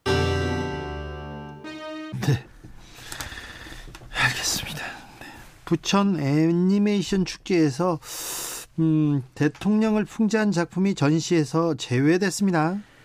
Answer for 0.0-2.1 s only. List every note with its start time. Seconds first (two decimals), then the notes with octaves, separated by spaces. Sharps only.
0.06 F2 B2 D3 D4 G4 B6
0.72 D2
1.64 D#4 D#5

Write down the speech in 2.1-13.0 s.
네. 알겠습니다. 네. 부천 애니메이션 축제에서 음, 대통령을 풍자한 작품이 전시에서 제외됐습니다.